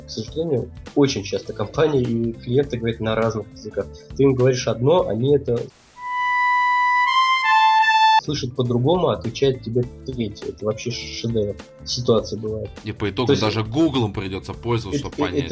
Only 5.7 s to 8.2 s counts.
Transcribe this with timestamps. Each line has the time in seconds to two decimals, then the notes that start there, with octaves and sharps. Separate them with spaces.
5.98 B5
7.07 C6
7.44 A5
7.80 A5